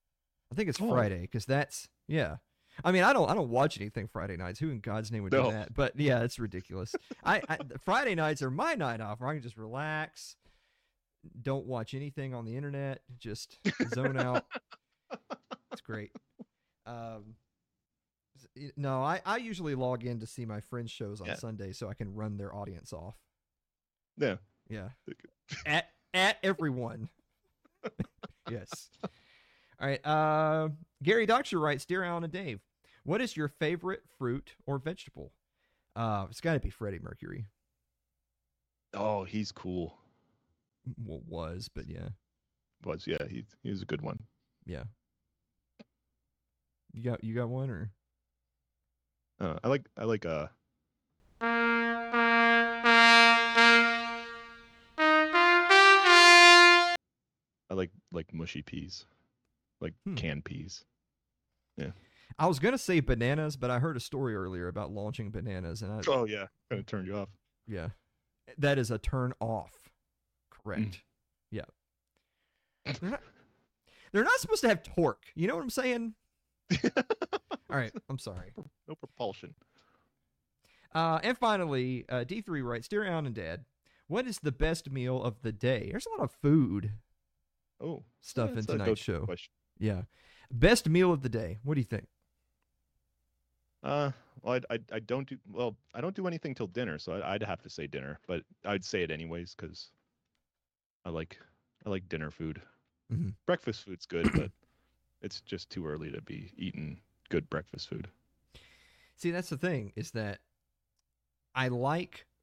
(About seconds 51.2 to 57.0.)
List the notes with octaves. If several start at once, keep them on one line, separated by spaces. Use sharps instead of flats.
A#3
A#3
A#3
A#3
D#4
F4
G4
F4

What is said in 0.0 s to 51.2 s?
I think it's Oh. Friday because that's yeah. I mean, I don't I don't watch anything Friday nights. Who in God's name would do that? But yeah, it's ridiculous. I, I Friday nights are my night off where I can just relax, don't watch anything on the internet, just zone out. It's great. Um, no, I, I usually log in to see my friends' shows on Yeah. Sunday so I can run their audience off. Yeah. Yeah. at at everyone. yes. All right. Uh, Gary Doxer writes, "Dear Alan and Dave, what is your favorite fruit or vegetable?" Uh, it's got to be Freddie Mercury. Oh, he's cool. Well, was, but yeah, Was yeah, he's he's a good one. yeah. You got you got one or Uh, I like I like uh